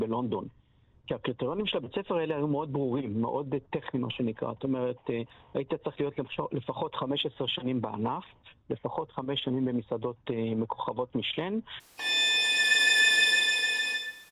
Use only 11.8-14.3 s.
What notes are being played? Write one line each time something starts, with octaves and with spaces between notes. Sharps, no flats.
A6 D#7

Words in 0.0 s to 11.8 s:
בלונדון. כי הקריטריונים של הבית ספר האלה היו מאוד ברורים, מאוד טכניים מה שנקרא. זאת אומרת, אה, היית צריך להיות לפחות 15 שנים בענף, לפחות 5 שנים במסעדות אה, מכוכבות משלן,